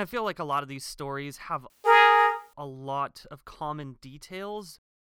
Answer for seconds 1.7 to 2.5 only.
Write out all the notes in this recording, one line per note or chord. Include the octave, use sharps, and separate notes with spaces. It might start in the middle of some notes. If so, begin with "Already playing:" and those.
G#4 A#4